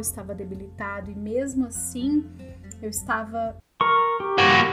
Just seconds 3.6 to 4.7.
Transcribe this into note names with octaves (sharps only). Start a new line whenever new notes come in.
A#4 C#6
G4
A#3 F#4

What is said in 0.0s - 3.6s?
estava debilitado e mesmo assim eu estava